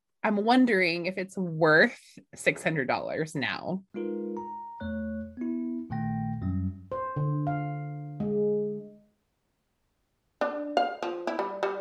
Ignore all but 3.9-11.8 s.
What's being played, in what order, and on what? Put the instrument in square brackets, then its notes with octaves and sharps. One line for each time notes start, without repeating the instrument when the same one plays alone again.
[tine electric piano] G#3 D#4 F4 A#4 B4
A#5
E2 A3 C#5 F#6
B3 E4
A#1 A#2 D#3 A3 G5 A#6
F#2 F#3 G3 C#4
[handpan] C5
D3
F5
G#3
[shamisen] D4
F5
F3
E4
G3
G3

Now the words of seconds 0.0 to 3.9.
I'm wondering if it's worth $600 now.